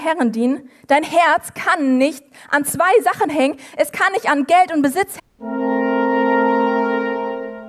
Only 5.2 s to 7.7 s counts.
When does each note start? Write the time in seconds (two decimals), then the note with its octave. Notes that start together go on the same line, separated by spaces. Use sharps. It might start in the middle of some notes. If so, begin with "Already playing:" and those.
5.42 A3 C4 A#4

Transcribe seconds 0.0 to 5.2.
Herren dienen. Dein Herz kann nicht an zwei Sachen hängen. Es kann nicht an Geld und Besitz